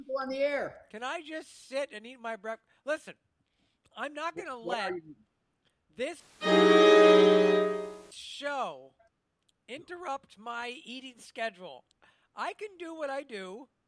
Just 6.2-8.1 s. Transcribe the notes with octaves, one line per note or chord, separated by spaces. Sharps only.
F#3 D#4 E4 G4 G#4 D#5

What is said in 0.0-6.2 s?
we go on the air? Can I just sit and eat my breakfast? Listen, I'm not going to let this